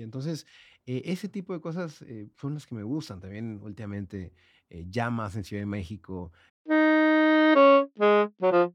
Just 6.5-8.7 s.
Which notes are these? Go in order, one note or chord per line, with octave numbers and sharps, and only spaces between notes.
D#4
C#4
G#3
F#3
F3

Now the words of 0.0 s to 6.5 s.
Entonces, eh, ese tipo de cosas eh, son las que me gustan. También últimamente, eh, ya más en Ciudad de México,